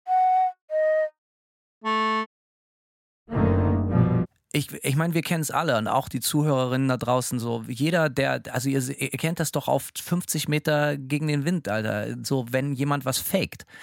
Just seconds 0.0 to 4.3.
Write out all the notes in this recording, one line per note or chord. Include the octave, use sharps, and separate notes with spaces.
F#5
D#5
A3
F#1 F#2 D3 D#3 A3 A#3
A#1 B2 F3 G3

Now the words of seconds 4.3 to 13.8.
ich, ich meine, wir kennen es alle und auch die Zuhörerinnen da draußen so. Jeder, der, also ihr, ihr kennt das doch auf 50 Meter gegen den Wind, Alter. So, wenn jemand was faked.